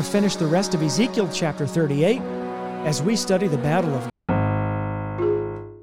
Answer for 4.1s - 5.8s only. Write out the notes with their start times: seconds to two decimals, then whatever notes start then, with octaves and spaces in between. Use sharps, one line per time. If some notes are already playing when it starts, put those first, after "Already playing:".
4.29 G#1
5.18 F4 G#4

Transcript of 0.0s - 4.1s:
to finish the rest of Ezekiel chapter 38 as we study the battle of